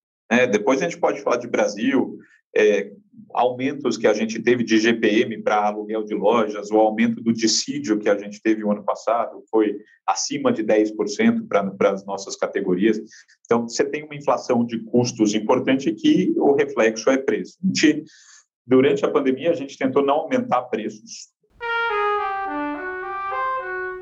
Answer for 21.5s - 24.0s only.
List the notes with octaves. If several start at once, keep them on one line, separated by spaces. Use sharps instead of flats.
A#4
G#4
G4
D4
F#4
G4
C5
F#4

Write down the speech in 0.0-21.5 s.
Né? Depois a gente pode falar de Brasil, é, aumentos que a gente teve de GPM para aluguel de lojas, o aumento do dissídio que a gente teve o ano passado foi acima de 10% para as nossas categorias. Então, você tem uma inflação de custos importante que o reflexo é preço. Gente, durante a pandemia, a gente tentou não aumentar preços,